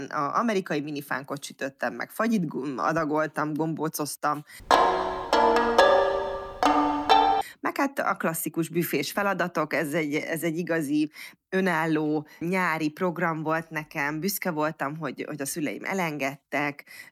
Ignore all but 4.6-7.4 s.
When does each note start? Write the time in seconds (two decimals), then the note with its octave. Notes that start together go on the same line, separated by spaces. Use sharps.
4.71 F#3 E4 F4
5.33 A#3 D4 E4
5.56 A#3
5.78 G4 C#5 D5
6.63 D4 F#5
7.10 A4 G5